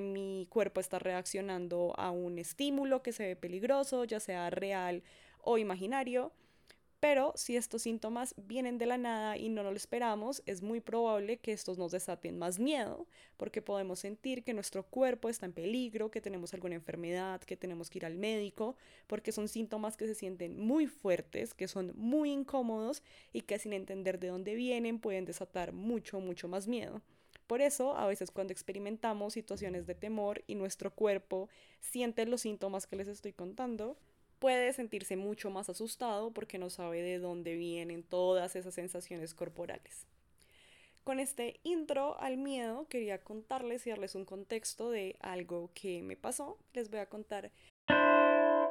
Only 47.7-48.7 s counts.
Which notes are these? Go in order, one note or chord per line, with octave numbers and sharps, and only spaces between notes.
D4 E4 C5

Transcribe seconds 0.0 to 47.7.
mi cuerpo está reaccionando a un estímulo que se ve peligroso, ya sea real o imaginario. Pero si estos síntomas vienen de la nada y no lo esperamos, es muy probable que estos nos desaten más miedo, porque podemos sentir que nuestro cuerpo está en peligro, que tenemos alguna enfermedad, que tenemos que ir al médico, porque son síntomas que se sienten muy fuertes, que son muy incómodos y que sin entender de dónde vienen pueden desatar mucho, mucho más miedo. Por eso, a veces cuando experimentamos situaciones de temor y nuestro cuerpo siente los síntomas que les estoy contando, puede sentirse mucho más asustado porque no sabe de dónde vienen todas esas sensaciones corporales. Con este intro al miedo quería contarles y darles un contexto de algo que me pasó. Les voy a contar